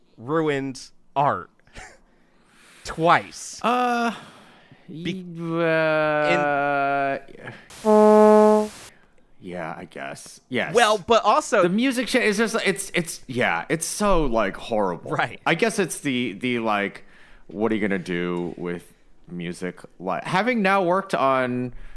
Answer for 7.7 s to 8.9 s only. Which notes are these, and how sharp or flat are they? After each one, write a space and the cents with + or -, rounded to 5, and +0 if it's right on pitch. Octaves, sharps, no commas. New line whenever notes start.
G#3 +45